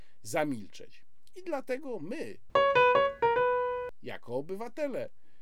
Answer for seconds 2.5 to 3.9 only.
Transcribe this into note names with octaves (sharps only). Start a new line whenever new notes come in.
C#5
B4
C#5
A#4
B4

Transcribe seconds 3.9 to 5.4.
jako obywatele,